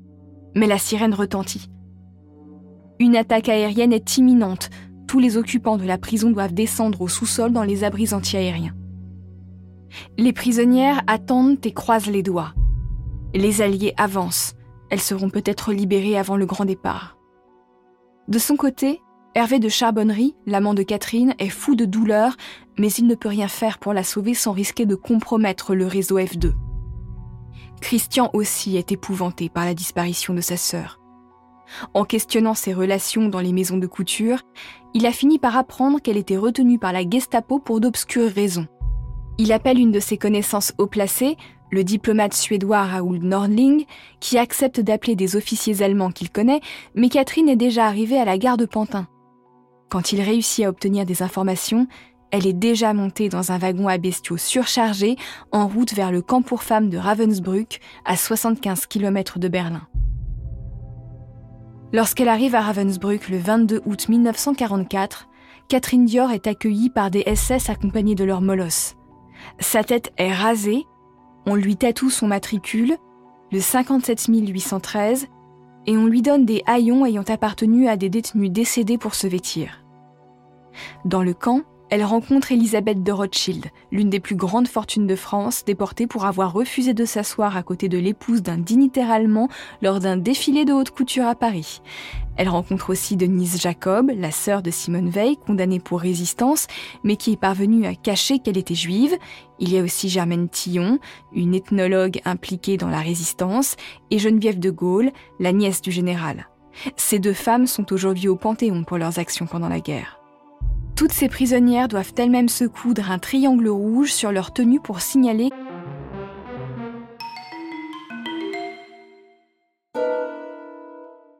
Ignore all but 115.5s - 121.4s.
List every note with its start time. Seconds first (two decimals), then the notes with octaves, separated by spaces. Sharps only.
115.51 C4
115.69 F3
115.86 C#3
115.99 C2
116.13 G3
116.34 C#2
116.45 B3
116.57 C3
116.77 A#3
117.20 A#5
117.36 F#5
117.52 E4
117.72 D#4
117.93 C6
118.10 A#3
118.26 E4
118.41 G4
118.53 F5
119.94 D4 E4 A#4 B4 D#5